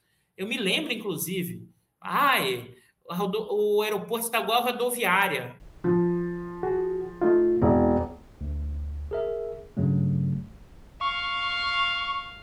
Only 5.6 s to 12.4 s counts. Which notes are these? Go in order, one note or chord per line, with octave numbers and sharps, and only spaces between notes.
F3
F#4 G#4
A3 D#4 F4
E1 C4 E4 D5
D2
G#4 A#4 E5
G2 C#3 F#3 A3
F5 C#6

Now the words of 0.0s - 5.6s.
Eu me lembro, inclusive, ai, o aeroporto está igual a rodoviária.